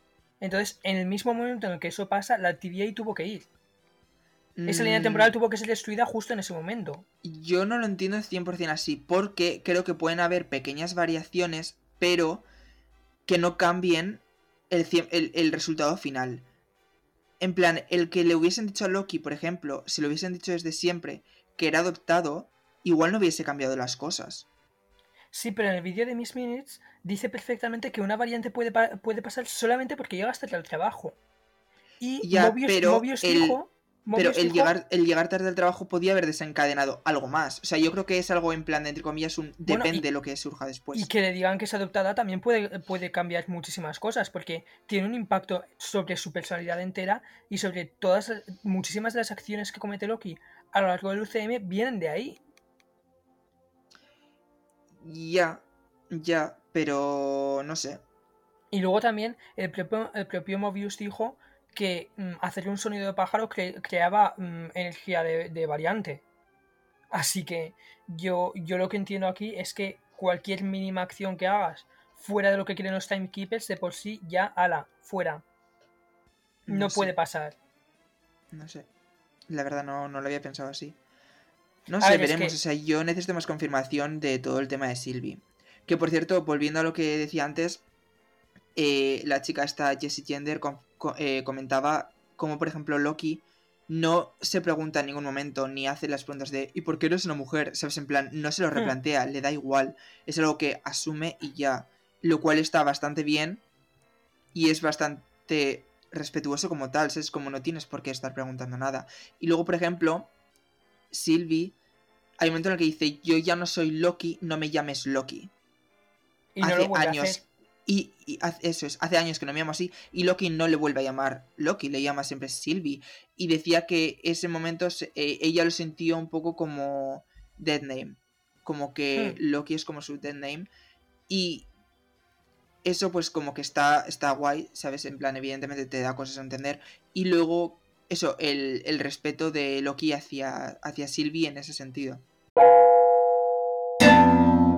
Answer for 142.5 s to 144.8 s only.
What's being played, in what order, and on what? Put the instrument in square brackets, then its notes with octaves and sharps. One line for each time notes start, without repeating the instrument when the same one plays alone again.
[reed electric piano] B4 F5 G#5
[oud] F2 B3 D4